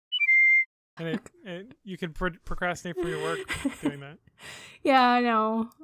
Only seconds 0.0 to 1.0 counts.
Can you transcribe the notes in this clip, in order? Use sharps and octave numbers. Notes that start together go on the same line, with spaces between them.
F#7
D7
C7